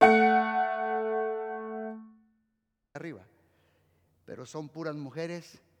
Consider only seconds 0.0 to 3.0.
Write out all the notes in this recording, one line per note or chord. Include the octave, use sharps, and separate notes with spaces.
A3 F#5 C#7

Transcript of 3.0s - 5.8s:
arriba, pero son puras mujeres